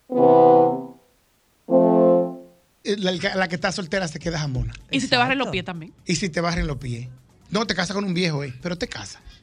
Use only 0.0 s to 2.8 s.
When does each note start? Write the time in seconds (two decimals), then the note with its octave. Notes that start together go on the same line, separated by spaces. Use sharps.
0.12 C3 E3 B3
1.69 F3 A3 C4